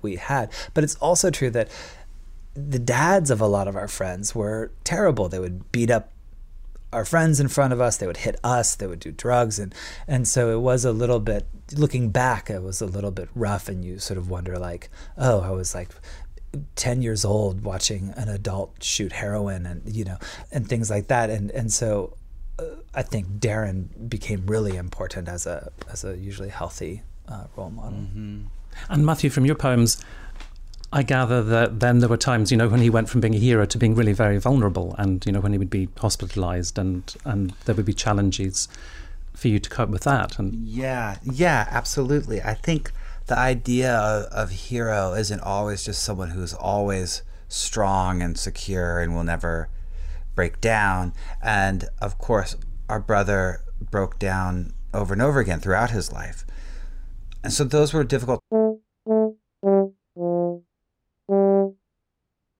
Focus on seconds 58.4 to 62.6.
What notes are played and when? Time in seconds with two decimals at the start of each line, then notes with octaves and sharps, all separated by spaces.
58.52 A3
59.08 A3
59.64 G3
60.19 F3
61.30 G3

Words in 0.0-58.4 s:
we had. But it's also true that the dads of a lot of our friends were terrible. They would beat up our friends in front of us. They would hit us. They would do drugs, and and so it was a little bit. Looking back, it was a little bit rough, and you sort of wonder, like, oh, I was like 10 years old watching an adult shoot heroin and you know and things like that and and so I think Darren became really important as a as a usually healthy uh, role model. Mm-hmm. And Matthew, from your poems, I gather that then there were times, you know, when he went from being a hero to being really very vulnerable, and you know, when he would be hospitalised, and and there would be challenges for you to cope with that. And yeah, yeah, absolutely. I think the idea of, of hero isn't always just someone who's always strong and secure and will never break down. And of course, our brother broke down over and over again throughout his life. And so those were difficult